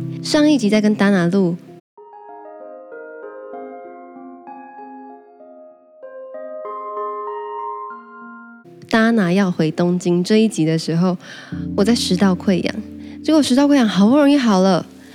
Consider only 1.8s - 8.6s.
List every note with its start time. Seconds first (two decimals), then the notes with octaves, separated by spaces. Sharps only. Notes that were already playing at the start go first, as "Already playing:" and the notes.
1.97 G#4 A#5
2.13 G#5
2.29 D#4 F5
2.45 D#5
2.60 C4 C5
2.92 D#4 A#4
3.23 G#4 C5
3.53 C4 F5
3.85 F4
4.16 C4
4.47 C4 G#5
4.78 G#4 G#5
5.10 F4 F5
5.40 C4 D#5
5.71 C4
6.03 C4 C5
6.34 C4 D#5
6.65 G#4 C6
6.97 G#4 C6
7.27 G#4 A#5
7.58 G#4 C6
7.90 A#3 F6
8.21 A#3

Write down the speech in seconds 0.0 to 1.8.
上一集在跟 Dana 录